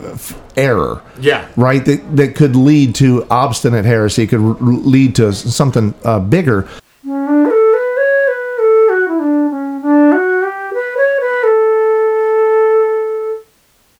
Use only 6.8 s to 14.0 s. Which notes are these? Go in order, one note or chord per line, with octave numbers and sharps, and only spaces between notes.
C#4
D4
B4
A4
B4
C#5
B4
A4
F#4
E4
D4
C#4
D4
F#4
G4
B4
C#5
B4
A4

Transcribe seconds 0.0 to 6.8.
f- error. Yeah. Right. That that could lead to obstinate heresy. Could r- lead to something uh, bigger.